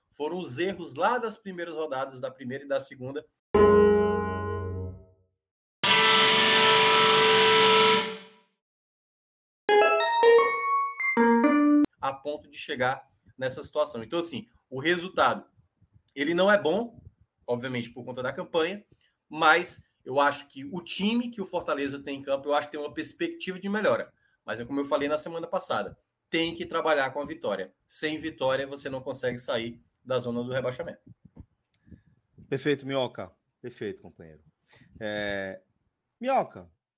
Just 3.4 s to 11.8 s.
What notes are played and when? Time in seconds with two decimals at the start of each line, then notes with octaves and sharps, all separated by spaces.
3.54 C2 F#2 G#3
5.84 G3 A3
9.69 G#4
9.81 E5
10.00 A#5
10.23 A#4
10.38 C#6
10.57 C#6
11.00 C7
11.17 A#3
11.44 D4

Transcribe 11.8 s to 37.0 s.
a ponto de chegar nessa situação. Então, assim, o resultado, ele não é bom, obviamente por conta da campanha, mas eu acho que o time que o Fortaleza tem em campo, eu acho que tem uma perspectiva de melhora. Mas é como eu falei na semana passada, tem que trabalhar com a vitória. Sem vitória, você não consegue sair da zona do rebaixamento. Perfeito, Minhoca. Perfeito, companheiro. É... Minhoca,